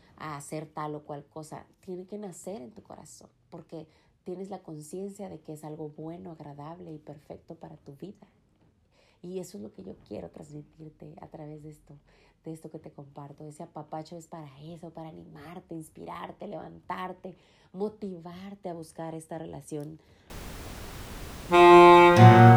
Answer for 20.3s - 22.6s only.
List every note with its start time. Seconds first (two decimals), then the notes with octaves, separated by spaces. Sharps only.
21.52 F3
22.16 A#2 F#3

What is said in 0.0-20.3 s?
a hacer tal o cual cosa. Tiene que nacer en tu corazón porque tienes la conciencia de que es algo bueno, agradable y perfecto para tu vida. Y eso es lo que yo quiero transmitirte a través de esto, de esto que te comparto. Ese apapacho es para eso, para animarte, inspirarte, levantarte, motivarte a buscar esta relación